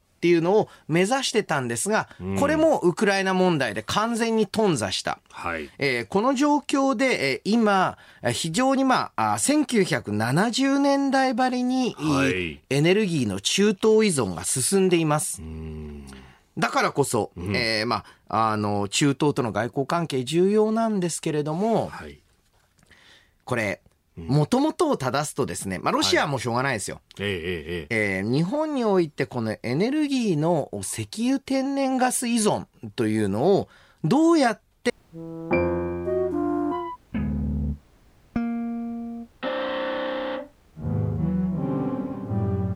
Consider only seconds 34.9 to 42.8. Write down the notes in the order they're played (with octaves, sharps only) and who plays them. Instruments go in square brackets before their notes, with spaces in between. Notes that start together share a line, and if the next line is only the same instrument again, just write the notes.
[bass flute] E3
[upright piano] F2 C5 D7
[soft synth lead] F#4 [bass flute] D#5
[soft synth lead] D4 [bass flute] F4
[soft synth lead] B5
[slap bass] D2 G#3 B3
A#3
[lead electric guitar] C4 D4
[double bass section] D#2 G#2 B2
E3 F#3
B2 D3 G3 C4 C#4
F#2 A2 F#3 G3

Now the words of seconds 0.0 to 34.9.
っていうのを目指してたんですが、これもウクライナ問題で完全に頓挫した。はい、えー、この状況で、えー、今、非常にまあ、1970年代ばりに、はい、エネルギーの中東依存が進んでいます。だからこそ、うん、えー、まあ、あの、中東との外交関係重要なんですけれども、はい、これ、もともとを正すとですね、まあ、ロシアもしょうがないですよ。はい、ええええー、日本においてこのエネルギーの石油天然ガス依存というのをどうやっ、